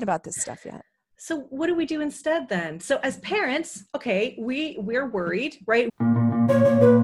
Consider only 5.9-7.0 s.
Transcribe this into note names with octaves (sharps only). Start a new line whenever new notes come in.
A#2
A#2
A#2
A#2 C#5
A#2 C#5
A#2 B4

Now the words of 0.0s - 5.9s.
about this stuff yet. So what do we do instead then? So as parents okay we we're worried right?